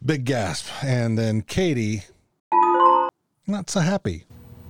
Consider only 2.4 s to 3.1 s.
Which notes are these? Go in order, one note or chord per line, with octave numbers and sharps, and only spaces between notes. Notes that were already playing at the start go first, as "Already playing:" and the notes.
F4 A5
D#6
C5
C6
A#5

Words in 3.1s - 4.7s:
not so happy.